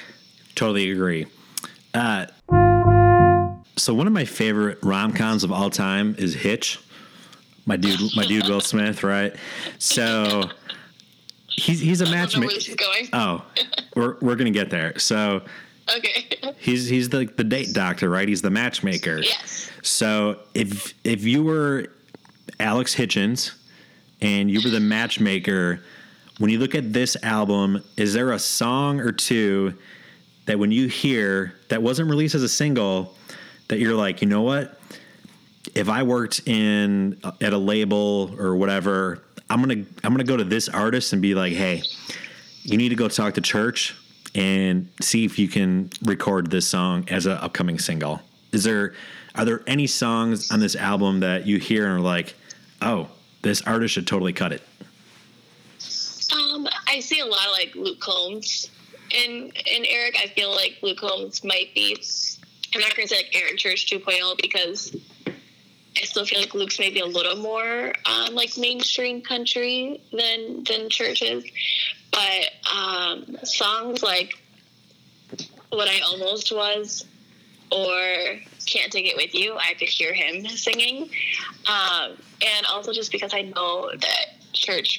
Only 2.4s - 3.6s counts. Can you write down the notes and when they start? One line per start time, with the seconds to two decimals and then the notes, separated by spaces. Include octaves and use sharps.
2.51 G#1 G#2 D#3 F4
2.85 G#1 G#2 D#3 F4
3.19 G2 D#3 G3 B3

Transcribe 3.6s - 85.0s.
so one of my favorite rom coms of all time is Hitch. My dude, my dude Will Smith, right? So he's he's a I don't know where matchmaker. this is going. Oh, we're we're gonna get there. So Okay. he's he's the the date doctor, right? He's the matchmaker. yes. So if if you were Alex Hitchens and you were the matchmaker, when you look at this album, is there a song or two that when you hear that wasn't released as a single that you're like, you know what? If I worked in at a label or whatever, I'm gonna I'm gonna go to this artist and be like, hey, you need to go talk to church and see if you can record this song as an upcoming single. Is there are there any songs on this album that you hear and are like, oh, this artist should totally cut it? Um, I see a lot of like Luke Combs and and Eric. I feel like Luke Combs might be. I'm not going to say like Eric Church 2.0 because I still feel like Luke's maybe a little more um, like mainstream country than than churches. But um, songs like "What I Almost Was" or "Can't Take It With You," I could hear him singing, um, and also just because I know that church